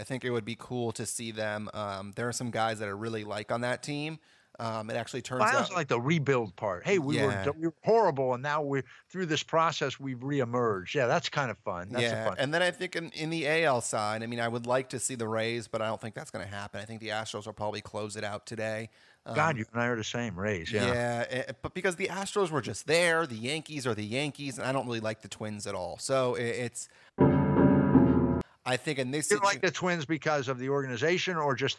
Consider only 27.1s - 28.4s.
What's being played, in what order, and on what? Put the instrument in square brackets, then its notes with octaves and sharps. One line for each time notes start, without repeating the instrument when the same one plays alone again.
[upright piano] G1 F2 C#3 G3
G1 F2 C#3 G3
E1 E2 C#3 F3 C4